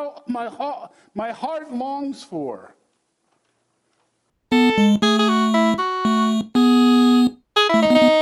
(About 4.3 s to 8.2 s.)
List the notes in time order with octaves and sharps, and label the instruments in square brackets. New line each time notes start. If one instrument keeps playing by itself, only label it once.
[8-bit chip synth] B3 [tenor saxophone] A4
[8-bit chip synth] G#3
[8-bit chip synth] A3 [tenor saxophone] G#4
[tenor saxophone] G#4
F#4
E4
F#4
[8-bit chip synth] A3
[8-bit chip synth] B3 [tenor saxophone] G#4
[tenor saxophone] G#4
E4
[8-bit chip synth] A3
[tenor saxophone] D#4
[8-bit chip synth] B3
[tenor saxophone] D#4
[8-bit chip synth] B3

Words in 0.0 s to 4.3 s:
my heart, my heart longs for.